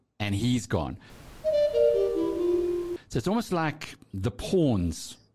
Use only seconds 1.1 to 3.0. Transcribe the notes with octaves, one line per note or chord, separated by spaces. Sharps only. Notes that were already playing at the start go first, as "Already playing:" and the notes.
D#5
D5
A#4
G4
E4
F4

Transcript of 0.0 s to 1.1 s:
and he's gone.